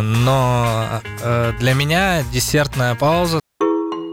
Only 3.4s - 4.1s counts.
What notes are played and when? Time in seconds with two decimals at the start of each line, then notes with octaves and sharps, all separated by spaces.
3.61 E4 G#4 B4 C#6
3.92 C6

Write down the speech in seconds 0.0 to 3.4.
но э, для меня десертная пауза